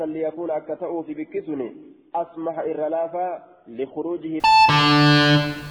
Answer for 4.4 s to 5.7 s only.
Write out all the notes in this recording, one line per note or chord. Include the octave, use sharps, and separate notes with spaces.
A5
D3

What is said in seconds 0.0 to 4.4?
ليكون أكتأو في بكسني. أسمح إرلافا لخروجه